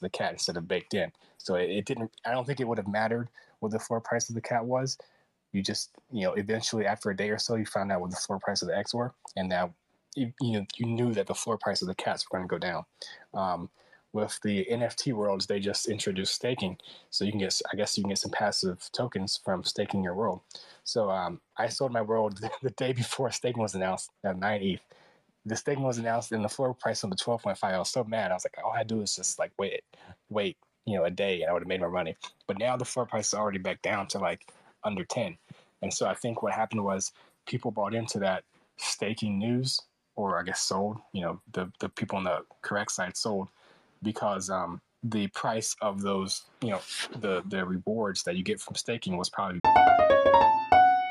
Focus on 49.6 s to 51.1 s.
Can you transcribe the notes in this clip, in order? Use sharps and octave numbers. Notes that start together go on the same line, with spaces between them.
A5
F#5
F5
D#5
C#5
C#5
A#5
A5
F#5